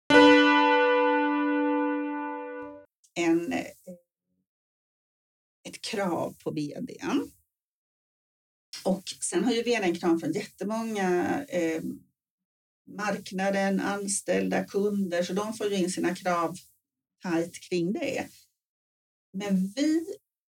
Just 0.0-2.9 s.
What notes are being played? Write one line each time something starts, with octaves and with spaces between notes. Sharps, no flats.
D4 B4